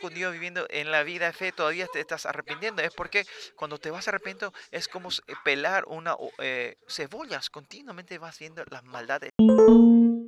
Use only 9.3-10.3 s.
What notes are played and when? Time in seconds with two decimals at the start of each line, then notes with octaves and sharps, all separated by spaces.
9.39 A3
9.49 C5
9.58 A4
9.68 A#3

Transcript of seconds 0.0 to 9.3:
con Dios, viviendo en la vida de fe, todavía te estás arrepintiendo. Es porque cuando te vas arrepintiendo es como eh, pelar una eh, cebollas, continuamente vas viendo las maldades